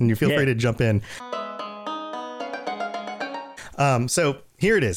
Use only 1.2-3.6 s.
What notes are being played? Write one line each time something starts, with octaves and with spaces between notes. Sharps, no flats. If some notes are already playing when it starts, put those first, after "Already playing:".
Already playing: B3
G#3 E5
G#3
D#4
B3
C#4 F5
G5
G#3 F#5
F5
G#3 F5
F#5
C#4 G5
A#5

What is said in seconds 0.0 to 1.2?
and you feel Yeah. free to jump in.